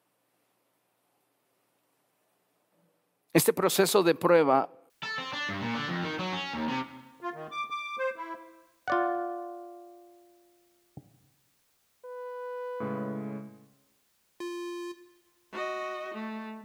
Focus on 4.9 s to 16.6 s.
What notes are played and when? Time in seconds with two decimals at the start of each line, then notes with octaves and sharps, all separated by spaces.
5.03 A4
5.18 C4
5.33 D4
5.49 G2
5.61 A#2
5.75 D3
5.88 F2
6.03 D#3
6.19 F#3
6.32 C#4
6.53 D#2
6.68 C3
7.21 F4
7.34 D#3
7.51 D6
7.70 D6
7.98 C5
8.16 E4
8.88 F4 D5 F#5
12.05 B4
12.80 A2 C#3 G#3
14.40 F4
15.52 F#4 D#5
16.13 A3